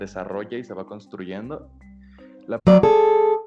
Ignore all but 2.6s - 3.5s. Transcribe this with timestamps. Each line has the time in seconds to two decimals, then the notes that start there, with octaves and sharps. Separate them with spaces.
2.67 F#3 D5
2.83 G#4 A4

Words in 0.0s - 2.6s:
desarrolla y se va construyendo. La